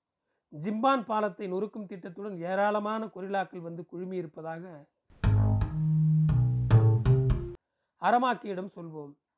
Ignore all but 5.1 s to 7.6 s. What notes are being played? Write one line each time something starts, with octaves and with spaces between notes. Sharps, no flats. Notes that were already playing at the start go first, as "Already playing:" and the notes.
G#1
D#3
B1
A2 C#3
C3
F4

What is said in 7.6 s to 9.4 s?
அரமாக்கியிடம் சொல்வோம்.